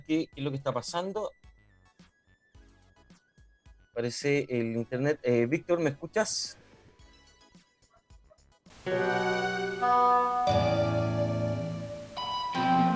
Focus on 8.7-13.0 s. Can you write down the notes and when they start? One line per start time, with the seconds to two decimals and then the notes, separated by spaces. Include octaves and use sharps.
8.86 B2 F#3 G4 F#5
9.81 B3
10.47 E2 A2 C#4 D5
12.18 B5
12.55 B2 F3 C4
12.79 A#2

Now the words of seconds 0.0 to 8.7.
qué, es lo que está pasando. Parece el internet. Eh, Víctor, ¿me escuchas?